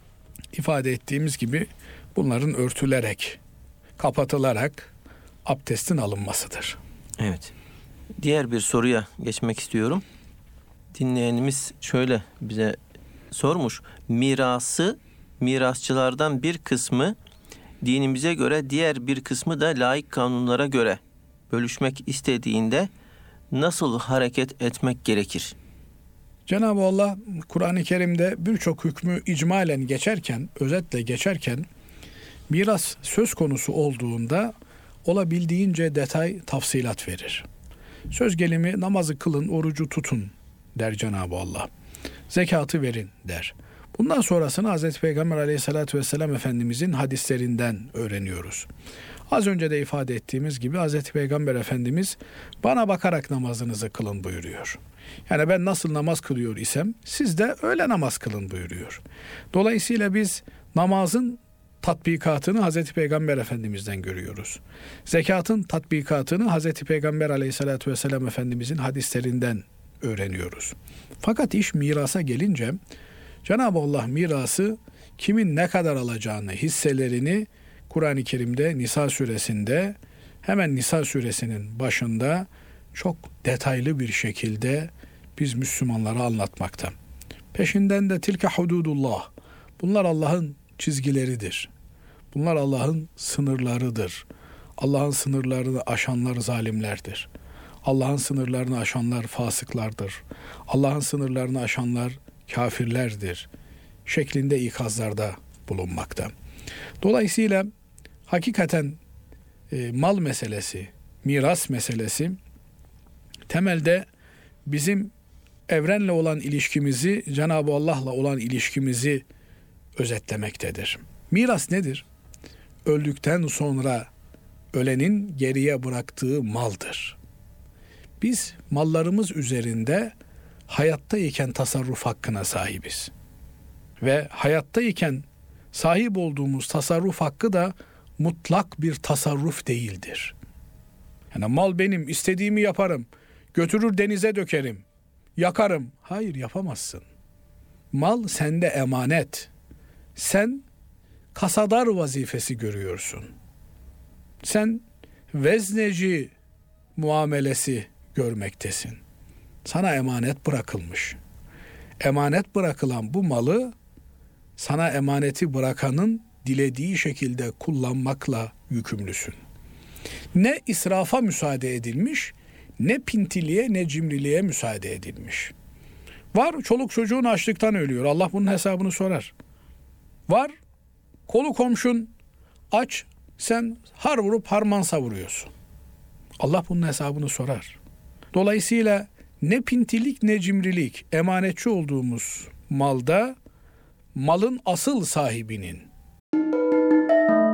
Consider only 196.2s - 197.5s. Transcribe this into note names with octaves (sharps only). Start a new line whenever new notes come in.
D#4
B4
D#4
D#4
E5
A3